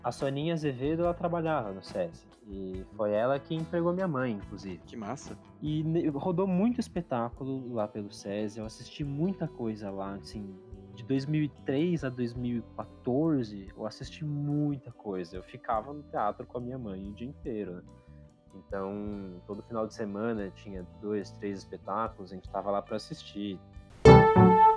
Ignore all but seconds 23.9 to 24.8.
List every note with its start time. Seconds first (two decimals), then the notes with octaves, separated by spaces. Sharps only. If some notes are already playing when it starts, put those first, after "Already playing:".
24.05 D2 C3 E3 G3 A4
24.36 A#1 A2 F#3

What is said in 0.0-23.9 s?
A Soninha Azevedo, ela trabalhava no SESI. E foi ela que empregou minha mãe, inclusive. Que massa. E rodou muito espetáculo lá pelo SESI. Eu assisti muita coisa lá, assim, de 2003 a 2014, eu assisti muita coisa. Eu ficava no teatro com a minha mãe o dia inteiro. Né? Então, todo final de semana tinha dois, três espetáculos, a gente estava lá para assistir.